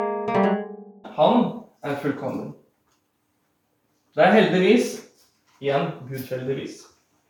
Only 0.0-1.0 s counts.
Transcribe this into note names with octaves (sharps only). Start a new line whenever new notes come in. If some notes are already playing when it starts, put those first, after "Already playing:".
Already playing: G#3 A#3
A#3
G3 A3
F#3 G#3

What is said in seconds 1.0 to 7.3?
Han er fullkommen. Det er heldigvis, igjen gudfeldigvis,